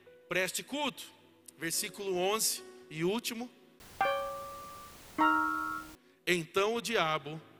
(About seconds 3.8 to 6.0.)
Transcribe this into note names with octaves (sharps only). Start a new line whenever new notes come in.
C#5 G5 D6
D#4 A#5 C#6 E6 F6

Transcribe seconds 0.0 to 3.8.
preste culto. Versículo 11 e último